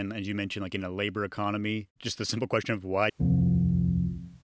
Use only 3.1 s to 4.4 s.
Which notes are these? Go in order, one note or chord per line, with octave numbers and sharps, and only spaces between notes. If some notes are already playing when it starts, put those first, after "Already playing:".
D#1 C2 F2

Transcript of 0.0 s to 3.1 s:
And as you mentioned, like in a labor economy, just the simple question of why